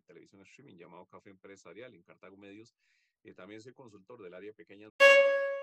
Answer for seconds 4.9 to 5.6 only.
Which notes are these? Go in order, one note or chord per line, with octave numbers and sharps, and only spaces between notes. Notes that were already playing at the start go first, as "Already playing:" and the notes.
C#5